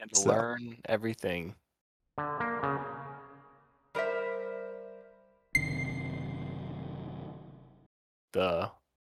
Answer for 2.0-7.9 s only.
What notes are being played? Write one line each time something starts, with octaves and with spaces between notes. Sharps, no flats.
D3
A#3
C#3
G3 A#4 C5 E5
F#1 C3 D#3 C7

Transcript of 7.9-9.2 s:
The